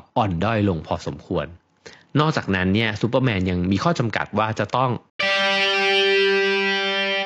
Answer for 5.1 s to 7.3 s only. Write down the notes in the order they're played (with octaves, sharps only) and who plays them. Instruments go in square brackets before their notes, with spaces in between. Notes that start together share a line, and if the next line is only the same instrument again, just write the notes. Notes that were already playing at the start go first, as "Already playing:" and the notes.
[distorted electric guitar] G4 D5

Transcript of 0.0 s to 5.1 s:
อ่อนด้อยลงพอสมควรนอกจากนั้นเนี่ยซูเปอร์แมนยังมีข้อจำกัดว่าจะต้อง